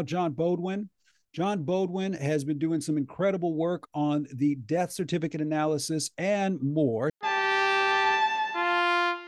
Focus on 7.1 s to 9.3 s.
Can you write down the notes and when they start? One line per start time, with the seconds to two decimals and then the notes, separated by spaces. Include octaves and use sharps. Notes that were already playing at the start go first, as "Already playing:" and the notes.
7.23 G4 A5
8.56 F4